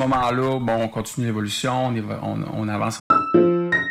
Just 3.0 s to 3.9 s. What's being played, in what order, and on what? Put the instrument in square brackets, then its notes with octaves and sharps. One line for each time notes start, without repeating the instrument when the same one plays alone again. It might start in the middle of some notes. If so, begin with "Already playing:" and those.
[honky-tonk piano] E6
F3
A#6